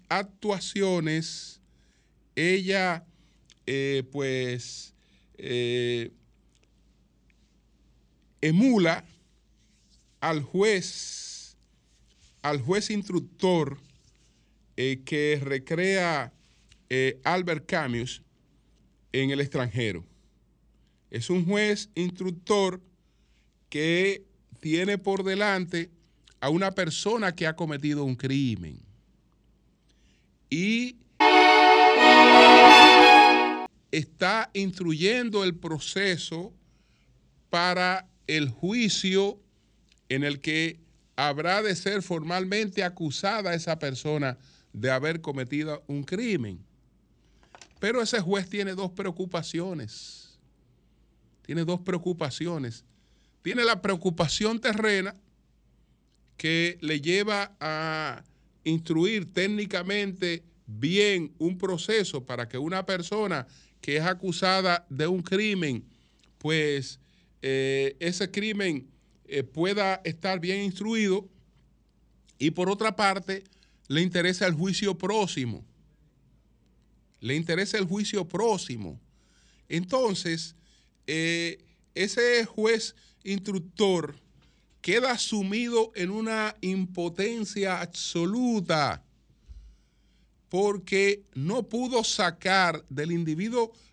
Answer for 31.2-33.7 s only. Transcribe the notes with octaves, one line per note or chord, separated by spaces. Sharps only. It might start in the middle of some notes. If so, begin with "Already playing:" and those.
Already playing: D#4 F#4 A4
F#5
B3 D#4 F#4 A4 D#5
E5
A5
G#5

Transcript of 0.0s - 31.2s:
actuaciones, ella eh, pues eh, emula al juez, al juez instructor eh, que recrea eh, Albert Camus en el extranjero. Es un juez instructor que tiene por delante a una persona que ha cometido un crimen y